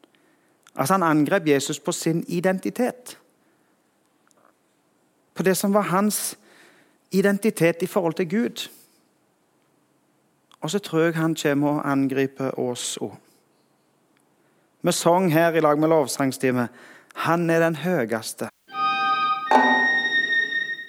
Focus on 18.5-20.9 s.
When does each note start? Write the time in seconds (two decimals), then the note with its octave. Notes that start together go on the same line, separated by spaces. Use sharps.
18.73 G5 D#6
19.51 B3 C4 A5 A#6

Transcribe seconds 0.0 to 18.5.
Altså Han angrep Jesus på sin identitet. På det som var hans identitet i forhold til Gud. Og så tror jeg han kommer og angriper oss òg. Vi sang her i lag med lovsangstime. Han er den høyeste,